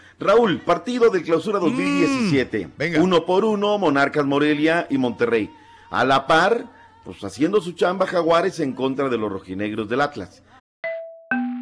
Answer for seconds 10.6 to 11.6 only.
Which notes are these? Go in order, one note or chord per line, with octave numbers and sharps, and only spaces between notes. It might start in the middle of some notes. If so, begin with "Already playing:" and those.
E5
B3